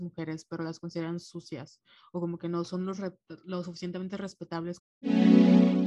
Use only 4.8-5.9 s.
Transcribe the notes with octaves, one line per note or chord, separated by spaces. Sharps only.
F#3 A3 B3 C#4